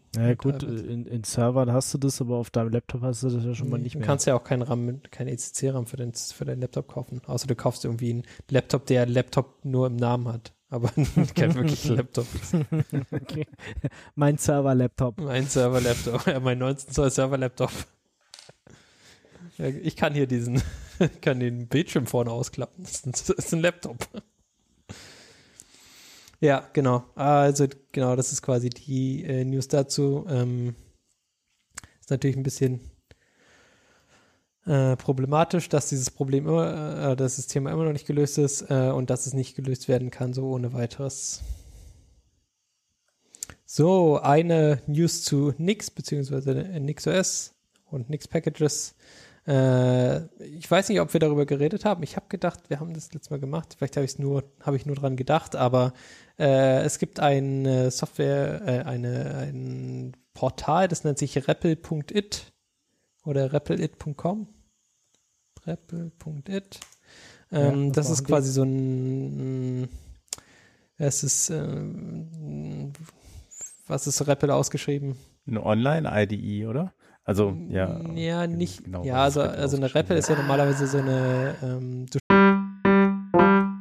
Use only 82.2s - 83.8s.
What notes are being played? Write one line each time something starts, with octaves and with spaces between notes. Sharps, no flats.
G3
G3
F3
G3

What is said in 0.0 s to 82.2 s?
Ja, gut, in, in Servern hast du das, aber auf deinem Laptop hast du das ja schon nee, mal nicht mehr. Du kannst ja auch keinen RAM, kein ECC-RAM für, den, für deinen Laptop kaufen. Außer du kaufst irgendwie einen Laptop, der Laptop nur im Namen hat aber kein wirklicher Laptop. okay. Mein Server-Laptop. Mein Server-Laptop, ja, mein 19 Zoll Server-Laptop. Ja, ich kann hier diesen, kann den Bildschirm vorne ausklappen. Das ist ein, das ist ein Laptop. Ja, genau. Also genau, das ist quasi die äh, News dazu. Ähm, ist natürlich ein bisschen äh, problematisch, dass dieses Problem immer, äh, dass das Thema immer noch nicht gelöst ist äh, und dass es nicht gelöst werden kann, so ohne weiteres. So, eine News zu Nix, beziehungsweise NixOS und Nix Packages. Äh, ich weiß nicht, ob wir darüber geredet haben. Ich habe gedacht, wir haben das letztes Mal gemacht. Vielleicht habe ich nur, habe ich nur dran gedacht, aber äh, es gibt ein Software, äh, eine, ein Portal, das nennt sich rappel.it oder rappelit.com REPL.it. Ähm, ja, das ist quasi so ein, es ist, äh, was ist REPL ausgeschrieben? Eine Online-IDE, oder? Also, ja. Ja, nicht, genau, ja, also, also eine REPL ist ja normalerweise so eine, ähm, du